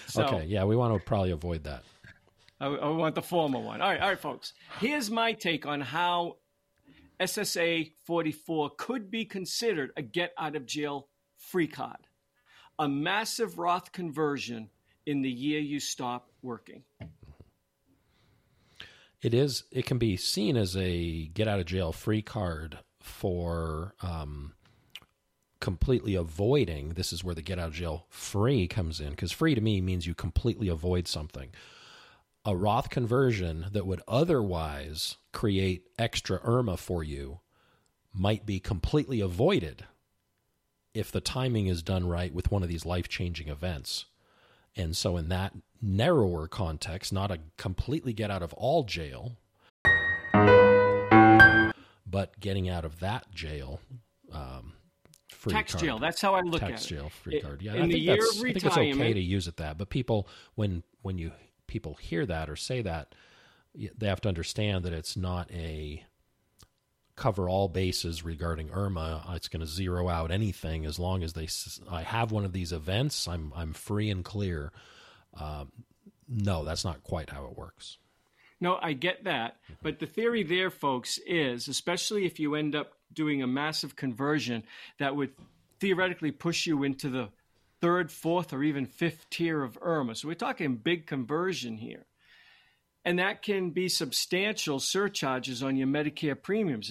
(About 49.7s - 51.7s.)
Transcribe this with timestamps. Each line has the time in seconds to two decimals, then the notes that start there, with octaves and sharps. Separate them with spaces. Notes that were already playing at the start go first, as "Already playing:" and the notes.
49.85 A#6
50.34 G#2
50.47 B4
51.11 A2
51.40 G6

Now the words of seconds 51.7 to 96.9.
but getting out of that jail. Um, free tax card. jail. That's how I look tax at it. Tax jail, free it, card. Yeah, I think, that's, I think it's okay to use it that. But people, when when you people hear that or say that, they have to understand that it's not a cover all bases regarding IRMAA. It's going to zero out anything as long as they. I have one of these events. I'm I'm free and clear. Um, no, that's not quite how it works. No, I get that, mm-hmm. but the theory there, folks, is especially if you end up doing a massive conversion that would theoretically push you into the third, fourth, or even fifth tier of IRMAA. So we're talking big conversion here and that can be substantial surcharges on your Medicare premiums.